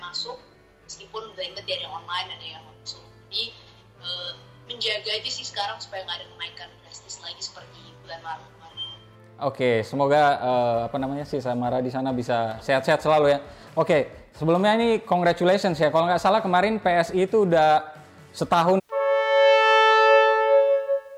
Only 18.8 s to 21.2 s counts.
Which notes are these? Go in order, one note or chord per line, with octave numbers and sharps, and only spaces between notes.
A4 C#5